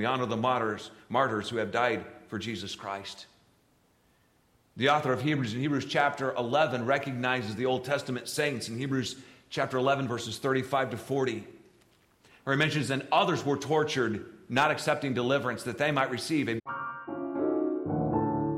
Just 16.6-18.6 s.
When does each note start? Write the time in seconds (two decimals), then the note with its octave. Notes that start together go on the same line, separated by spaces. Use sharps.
16.66 A#5 C#6 D6 E6 F6 G6
17.07 C#4 E4 F4
17.35 C#4 D#4 F4 F#4 A4
17.85 A#1 D#2 A3 D#4 B4 F#5
18.09 D2 A2 A5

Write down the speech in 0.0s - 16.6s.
We honor the martyrs, martyrs who have died for Jesus Christ. The author of Hebrews in Hebrews chapter 11 recognizes the Old Testament saints in Hebrews chapter 11 verses 35 to 40. Where he mentions, and others were tortured, not accepting deliverance, that they might receive a